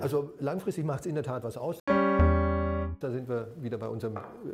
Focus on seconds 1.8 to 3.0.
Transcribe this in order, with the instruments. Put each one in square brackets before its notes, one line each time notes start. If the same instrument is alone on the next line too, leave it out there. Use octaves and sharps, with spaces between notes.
[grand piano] G3 C#4
[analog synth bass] E2